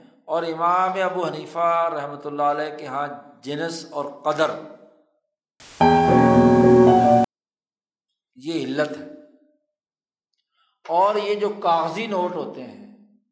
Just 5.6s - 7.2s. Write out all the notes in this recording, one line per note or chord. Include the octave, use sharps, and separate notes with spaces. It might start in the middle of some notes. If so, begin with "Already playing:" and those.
E2 G5
B2 F#3 A#3 C#4
E2
B2 F#3 A#3 C#4
A#2 F#5
D5